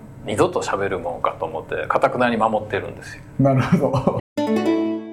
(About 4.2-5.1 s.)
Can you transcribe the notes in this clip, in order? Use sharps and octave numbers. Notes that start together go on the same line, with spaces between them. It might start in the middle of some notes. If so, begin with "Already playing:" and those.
D4
A3
F#4
E4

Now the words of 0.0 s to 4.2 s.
二度と喋るもんかと思ってかたくなに守ってるんですよ。なるほど。